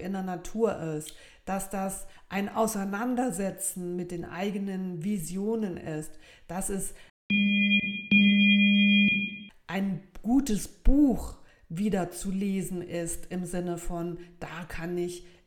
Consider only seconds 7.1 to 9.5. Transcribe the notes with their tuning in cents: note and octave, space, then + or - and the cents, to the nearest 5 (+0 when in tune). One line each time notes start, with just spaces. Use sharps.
G#3 -45
G#3 -45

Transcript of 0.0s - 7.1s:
in der Natur ist, dass das ein Auseinandersetzen mit den eigenen Visionen ist, dass es